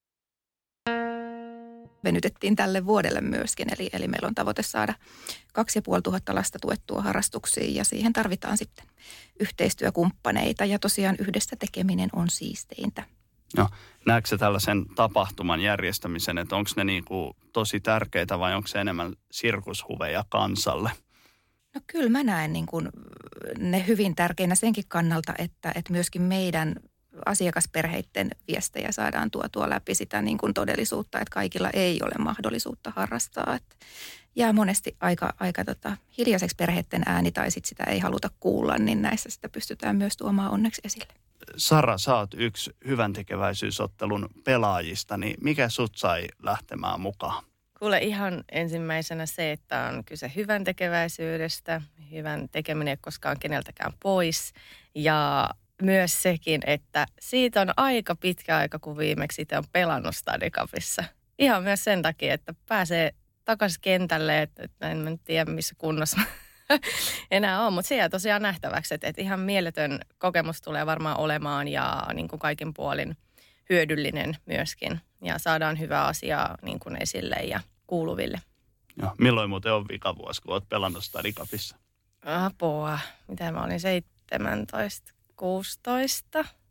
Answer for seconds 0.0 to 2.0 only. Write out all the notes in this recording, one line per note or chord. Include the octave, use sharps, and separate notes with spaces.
A#3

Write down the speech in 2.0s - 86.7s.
venytettiin tälle vuodelle myöskin. Eli, eli meillä on tavoite saada 2500 lasta tuettua harrastuksiin ja siihen tarvitaan sitten yhteistyökumppaneita ja tosiaan yhdessä tekeminen on siisteintä. No, näetkö tällaisen tapahtuman järjestämisen, että onko ne niin kuin tosi tärkeitä vai onko se enemmän sirkushuveja kansalle? No kyllä mä näen niin kuin ne hyvin tärkeinä senkin kannalta, että, että myöskin meidän asiakasperheiden viestejä saadaan tuotua läpi sitä niin kuin todellisuutta, että kaikilla ei ole mahdollisuutta harrastaa. Että jää monesti aika, aika tota, hiljaiseksi perheiden ääni tai sit sitä ei haluta kuulla, niin näissä sitä pystytään myös tuomaan onneksi esille. Sara, oot yksi hyvän tekeväisyysottelun pelaajista, niin mikä sut sai lähtemään mukaan? Kuule ihan ensimmäisenä se, että on kyse hyvän tekeväisyydestä. Hyvän tekeminen ei koskaan keneltäkään pois. Ja myös sekin, että siitä on aika pitkä aika, kun viimeksi itse on pelannut Stadikapissa. Ihan myös sen takia, että pääsee takaisin kentälle, että, en tiedä missä kunnossa enää on, mutta se jää tosiaan nähtäväksi, että, että ihan mieletön kokemus tulee varmaan olemaan ja niin kuin kaikin puolin hyödyllinen myöskin ja saadaan hyvää asiaa niin kuin esille ja kuuluville. Joo. Milloin muuten on vikavuosi, kun olet pelannut Stadikapissa? Apua, mitä mä olin 17, 16.